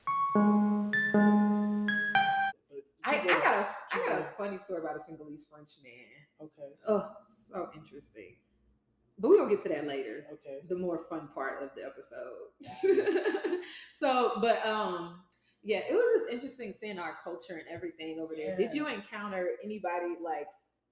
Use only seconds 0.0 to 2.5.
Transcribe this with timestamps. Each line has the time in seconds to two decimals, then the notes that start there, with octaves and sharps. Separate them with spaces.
0.07 C#6
0.35 G#3
0.93 A6
1.15 G#3
1.88 G#6
2.15 G5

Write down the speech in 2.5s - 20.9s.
good. But I, I got a I got a funny story about a Senegalese French man. Okay. Oh, so interesting. But we're gonna get to that later. Okay. The more fun part of the episode. so, but um, yeah, it was just interesting seeing our culture and everything over there. Did you encounter anybody like